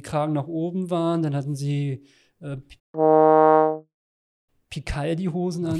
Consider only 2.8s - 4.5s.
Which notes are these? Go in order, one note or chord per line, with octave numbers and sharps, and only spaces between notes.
D#3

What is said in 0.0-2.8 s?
Kragen nach oben waren, dann hatten sie äh,